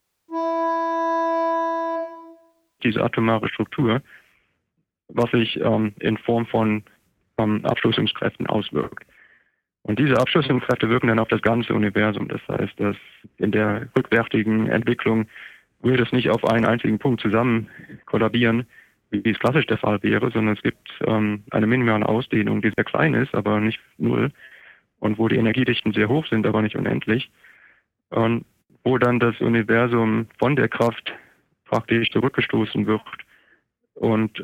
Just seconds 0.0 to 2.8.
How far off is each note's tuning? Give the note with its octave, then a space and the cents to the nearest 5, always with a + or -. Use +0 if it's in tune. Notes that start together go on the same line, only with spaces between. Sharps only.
E4 +5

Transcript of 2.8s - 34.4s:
diese atomare Struktur, was sich ähm, in Form von ähm, Abstoßungskräften auswirkt. Und diese Abstoßungskräfte wirken dann auf das ganze Universum. Das heißt, dass in der rückwärtigen Entwicklung würde es nicht auf einen einzigen Punkt zusammen kollabieren, wie es klassisch der Fall wäre, sondern es gibt ähm, eine minimale Ausdehnung, die sehr klein ist, aber nicht null, und wo die Energiedichten sehr hoch sind, aber nicht unendlich, und wo dann das Universum von der Kraft praktisch zurückgestoßen wird und